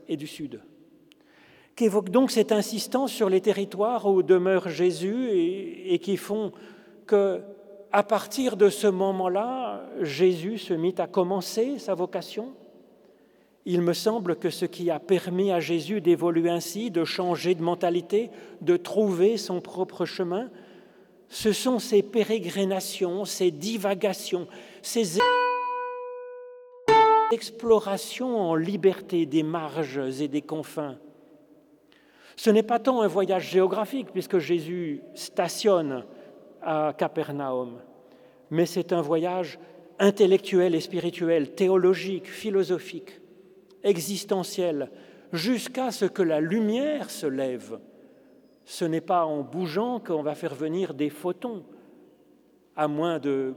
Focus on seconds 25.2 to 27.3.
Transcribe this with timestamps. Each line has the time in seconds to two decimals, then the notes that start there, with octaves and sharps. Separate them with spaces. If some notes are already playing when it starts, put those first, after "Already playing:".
Already playing: B4
26.88 A4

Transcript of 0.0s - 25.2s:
et du Sud. Qu'évoque donc cette insistance sur les territoires où demeure Jésus et, et qui font que, à partir de ce moment-là, Jésus se mit à commencer sa vocation? Il me semble que ce qui a permis à Jésus d'évoluer ainsi, de changer de mentalité, de trouver son propre chemin, ce sont ces pérégrinations, ces divagations, ces